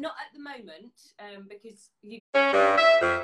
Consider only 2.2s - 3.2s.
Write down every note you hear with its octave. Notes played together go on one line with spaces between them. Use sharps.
C#4
G2
E5
F2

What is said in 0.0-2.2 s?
not at the moment um, because you